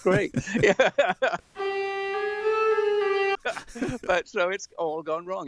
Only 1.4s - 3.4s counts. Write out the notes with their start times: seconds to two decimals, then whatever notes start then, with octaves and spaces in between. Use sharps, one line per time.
1.56 G4
2.14 G#4
2.43 A4
2.71 G#4
3.01 G4